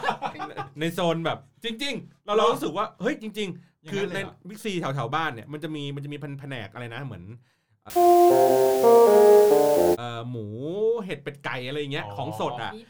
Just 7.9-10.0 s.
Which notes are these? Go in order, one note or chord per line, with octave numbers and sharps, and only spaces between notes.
F4
C3
C3
A#3
G#3
D3
F2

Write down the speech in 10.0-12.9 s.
หมูเห็ดเป็ดไก่อะไรอย่างเงี้ยของสดอะ